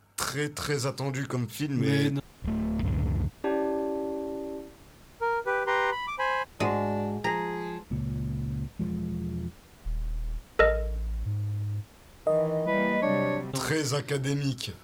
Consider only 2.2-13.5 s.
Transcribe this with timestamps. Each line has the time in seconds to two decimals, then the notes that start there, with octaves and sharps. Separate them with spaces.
2.44 D1 A3
2.83 C#2 F#2 A2 D3
3.44 C#4 E4 G4 D5 A5
5.21 A#4
5.46 G4 B4
5.67 G4 B4 A#5 C6
5.92 B5
6.07 D6
6.19 C5 G#5 B5
6.60 G#2 G#3 D4 F#4
7.24 F3 G#4 A#5
7.91 C#2 A#2
8.79 E1 C#2 F3 G#3
9.85 D#1
10.59 A1 A4 A#4 D#5
11.25 G#2
12.27 D#3 E3 D#5
12.67 E3 G3 A#3 B4
13.02 C3 F#3 G3 D4 C#5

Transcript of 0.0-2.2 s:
très très attendu comme film Mais et non.